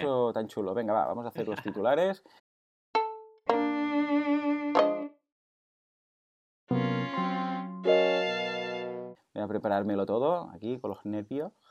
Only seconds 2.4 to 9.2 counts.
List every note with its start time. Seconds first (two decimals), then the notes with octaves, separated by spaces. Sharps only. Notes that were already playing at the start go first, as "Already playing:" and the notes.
2.95 A4
3.49 A#3 D4
4.75 F3 G#3 D#5
6.71 C3 F#3 A#3 B3 C#4 F4
7.14 F#3 C4 C6
7.85 C#4 F#4 A#4 D#5 F5 A5
8.28 B2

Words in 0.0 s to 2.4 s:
eso tan chulo. Venga, va, vamos a hacer los titulares.